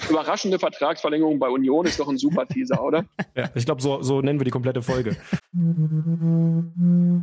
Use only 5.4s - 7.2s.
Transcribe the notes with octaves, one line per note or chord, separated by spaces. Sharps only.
F3
E3
D#3
D#3
E3
E3
F3